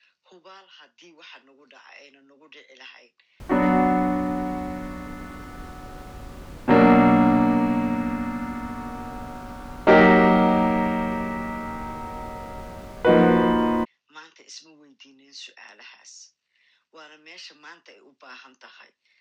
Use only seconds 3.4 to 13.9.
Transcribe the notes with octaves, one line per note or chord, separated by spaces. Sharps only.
F#3 B3 D4 F#4
B2 F#3 A#3 D4
F#3 A#3 D#4 G4 A#4
F3 A#3 D#4 F#4 B4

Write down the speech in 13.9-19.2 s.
Maanta isma weydiineen su'aalahaas. Waana meesha maanta ay u baahan tahay